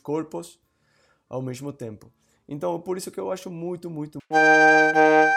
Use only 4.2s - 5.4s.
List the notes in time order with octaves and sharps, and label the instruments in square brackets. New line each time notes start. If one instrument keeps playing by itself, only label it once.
[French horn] D#3 [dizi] G5
[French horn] D#3 [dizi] G5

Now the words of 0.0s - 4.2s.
corpos ao mesmo tempo. Então, por isso que eu acho muito, muito,